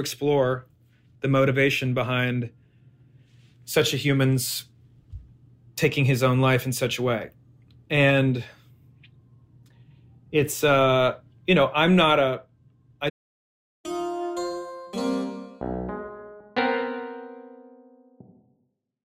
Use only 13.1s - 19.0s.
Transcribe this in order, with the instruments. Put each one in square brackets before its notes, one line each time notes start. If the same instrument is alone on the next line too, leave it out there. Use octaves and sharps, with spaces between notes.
[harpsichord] D#4 [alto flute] F4
[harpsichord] C5
[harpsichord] G3 C4 [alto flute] A#3
[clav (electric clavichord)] B1
G#3
B3 C4 A#4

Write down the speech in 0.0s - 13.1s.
explore the motivation behind such a human's taking his own life in such a way. And it's uh you know, I'm not a I